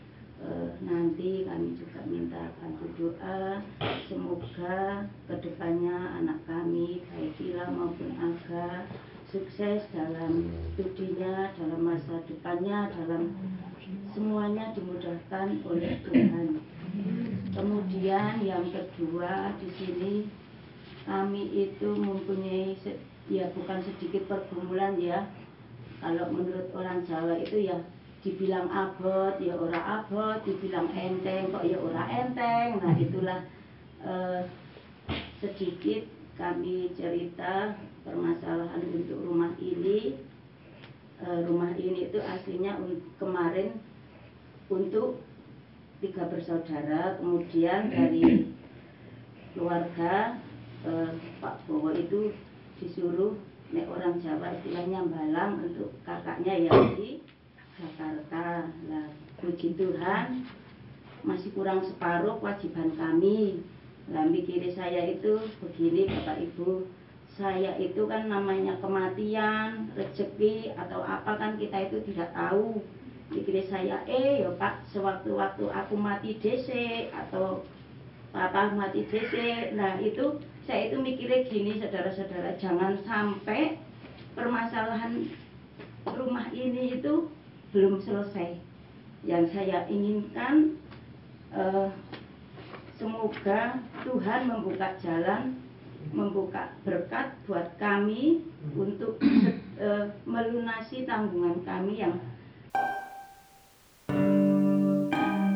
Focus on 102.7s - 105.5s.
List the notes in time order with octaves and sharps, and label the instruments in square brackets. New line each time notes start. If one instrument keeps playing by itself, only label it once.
[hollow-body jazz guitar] G5
[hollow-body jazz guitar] D3 [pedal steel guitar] G3
[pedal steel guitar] G3 G5 [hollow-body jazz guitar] D#4 G#5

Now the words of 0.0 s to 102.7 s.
E, nanti kami juga minta bantu doa. Semoga ke depannya anak kami baik Vila maupun Aga sukses dalam studinya dalam masa depannya dalam semuanya dimudahkan oleh Tuhan. Kemudian yang kedua di sini kami itu mempunyai ya bukan sedikit pergumulan ya. Kalau menurut orang Jawa itu ya dibilang abot ya ora abot dibilang enteng kok ya ora enteng. Nah itulah eh, sedikit kami cerita permasalahan untuk rumah ini eh, rumah ini itu aslinya kemarin untuk tiga bersaudara kemudian dari keluarga eh, Pak Bowo itu disuruh nek orang Jawa istilahnya balang untuk kakaknya yang di Jakarta. Lah puji Tuhan masih kurang separuh kewajiban kami. Lah mikir saya itu begini Bapak Ibu, saya itu kan namanya kematian, rezeki atau apa kan kita itu tidak tahu. Mikir saya, eh ya Pak, sewaktu-waktu aku mati DC atau Papa mati DC, nah itu saya itu mikirnya gini saudara-saudara jangan sampai permasalahan rumah ini itu belum selesai. Yang saya inginkan eh, semoga Tuhan membuka jalan membuka berkat buat kami untuk eh, melunasi tanggungan kami yang